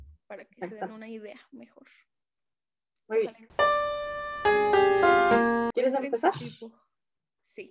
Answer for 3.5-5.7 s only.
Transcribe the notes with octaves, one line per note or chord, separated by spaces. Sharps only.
D5
G#4
G4
F4
A#3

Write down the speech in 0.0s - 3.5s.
para que se den una idea mejor. Muy bien.